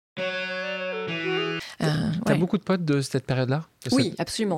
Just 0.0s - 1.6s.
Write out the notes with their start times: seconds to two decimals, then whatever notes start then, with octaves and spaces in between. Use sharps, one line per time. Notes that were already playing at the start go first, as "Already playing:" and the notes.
0.18 F#3 C#5
0.33 C#5
0.48 C#5
0.63 D5
0.78 C#5
0.93 A4
1.08 E3
1.23 F#4
1.38 G#4